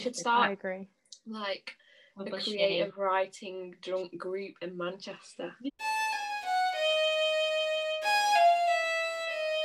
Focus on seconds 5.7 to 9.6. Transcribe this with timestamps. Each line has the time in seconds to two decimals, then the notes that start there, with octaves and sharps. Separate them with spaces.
5.81 A5
6.12 G#5
6.45 F#5
6.76 D#5
8.03 G#5
8.35 F5
8.67 E5
9.31 D#5